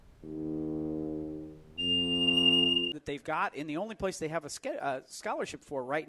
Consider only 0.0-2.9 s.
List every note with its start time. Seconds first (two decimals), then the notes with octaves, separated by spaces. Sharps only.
0.23 D#2
1.78 F2 F7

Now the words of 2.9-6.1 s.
that they've got, and the only place they have a sch- uh, scholarship for right